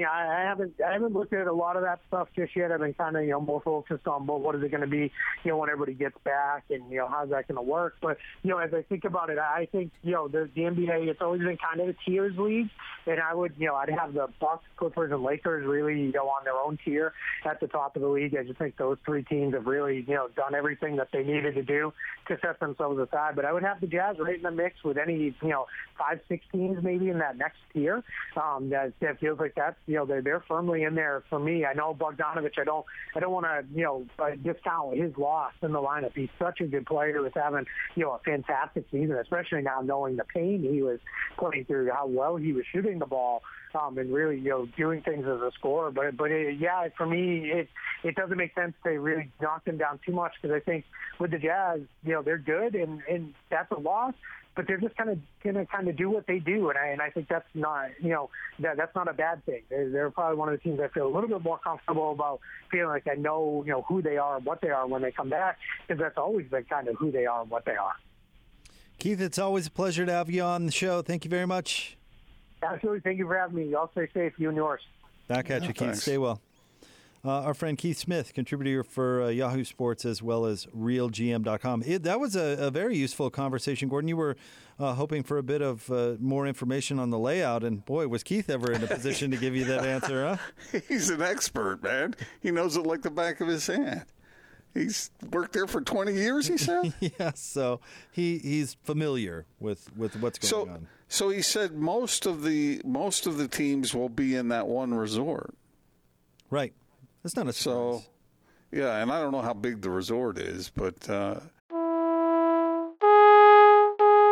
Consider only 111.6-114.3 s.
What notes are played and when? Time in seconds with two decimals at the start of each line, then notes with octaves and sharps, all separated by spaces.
111.73 E4
113.03 G#4
114.00 G#4